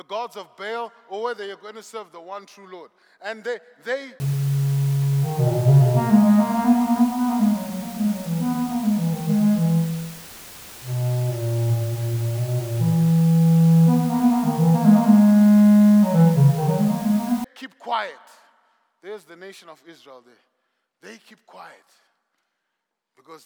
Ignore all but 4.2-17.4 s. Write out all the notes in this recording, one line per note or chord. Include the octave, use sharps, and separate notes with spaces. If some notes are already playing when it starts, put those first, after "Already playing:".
Already playing: C#3
D#3
B2
A#2
B2
C#3
B2
A#3
G#3
G#3
A#3
A#3
B3
A#3
A#3
B3
B3
A#3
G#3
F#3
F#3
A#3
G#3
F#3
E3
B3
B3
A#3
G#3
E3
D#3
G#3
G#3
E3
B2
A#2
A#2
A#2
A#2
B2
A#2
E3
B3
B3
A#3
B3
A#3
D#3
E3
A#3
G#3
A#3
G#3
F#3
E3
C#3
D#3
F#3
G#3
A#3
G#3
A#3
B3